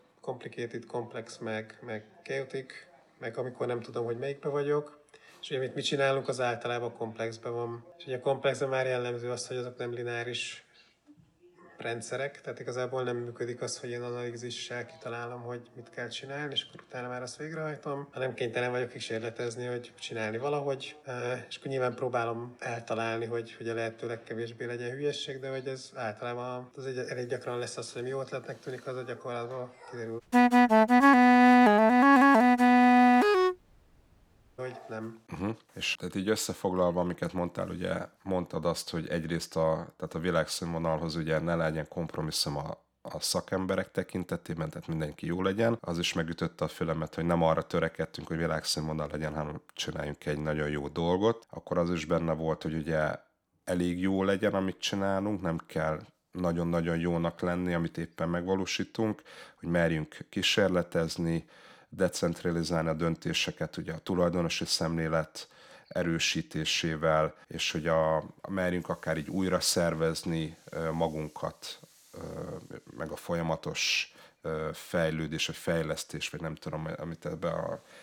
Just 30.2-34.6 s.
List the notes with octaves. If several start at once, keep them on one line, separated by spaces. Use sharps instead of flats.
B3
B3
A3
B3
C#4
B3
G#3
A3
B3
C#4
B3
C#4
A3
B3
B3
G#4
F#4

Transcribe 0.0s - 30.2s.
complicated, complex, meg, meg chaotic, meg amikor nem tudom, hogy melyikbe vagyok, és ugye amit mi csinálunk, az általában komplexbe van. És ugye a komplexben már jellemző az, hogy azok nem lineáris rendszerek, tehát igazából nem működik az, hogy én analízissel kitalálom, hogy mit kell csinálni, és akkor utána már azt végrehajtom, hanem kénytelen vagyok kísérletezni, hogy csinálni valahogy, és akkor nyilván próbálom eltalálni, hogy, hogy a lehető legkevésbé legyen hülyesség, de hogy ez általában az egy, elég gyakran lesz az, hogy mi ötletnek tűnik, az a gyakorlatban kiderül,